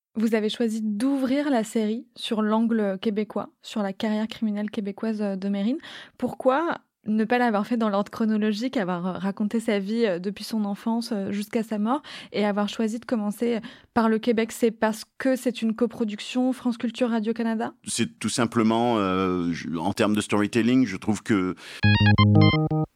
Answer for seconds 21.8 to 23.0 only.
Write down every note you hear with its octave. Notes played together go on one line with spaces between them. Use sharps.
G#2 G#5
A#5
G#2
G#5
G#2 C6
D#3
C6
D#3
D#3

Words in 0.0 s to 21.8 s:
Vous avez choisi d'ouvrir la série sur l'angle québécois, sur la carrière criminelle québécoise de Mérine. Pourquoi ne pas l'avoir fait dans l'ordre chronologique, avoir raconté sa vie euh, depuis son enfance euh, jusqu'à sa mort et avoir choisi de commencer par le Québec, c'est parce que c'est une coproduction France Culture Radio-Canada C'est tout simplement, euh, en termes de storytelling, je trouve que